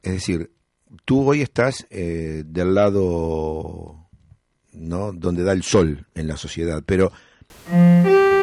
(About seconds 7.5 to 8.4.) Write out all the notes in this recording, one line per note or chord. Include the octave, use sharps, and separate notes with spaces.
F3
G4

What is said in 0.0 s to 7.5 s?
Es decir, tú hoy estás eh, del lado, ¿no? Donde da el sol en la sociedad, pero